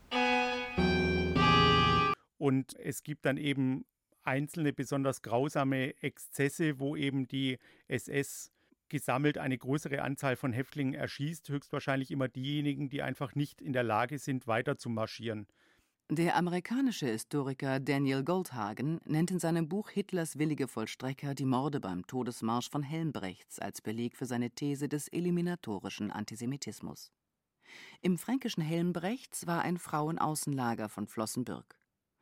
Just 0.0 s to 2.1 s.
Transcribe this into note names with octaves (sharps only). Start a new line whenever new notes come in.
B3 G#5
E2 F#3 G5
A#1 E2 C#3 G4 G#4